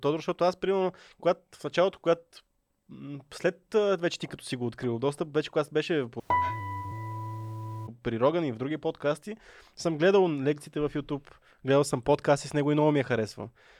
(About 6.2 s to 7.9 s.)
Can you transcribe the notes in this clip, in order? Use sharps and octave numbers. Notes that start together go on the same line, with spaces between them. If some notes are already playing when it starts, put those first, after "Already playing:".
F2 B5
A2
G2
G2
A2